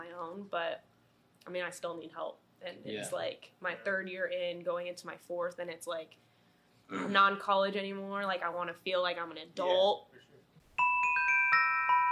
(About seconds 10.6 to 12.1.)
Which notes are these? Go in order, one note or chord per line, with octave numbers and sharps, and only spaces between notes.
B5 E7
D#7
G6
D7
E6 A#6
B5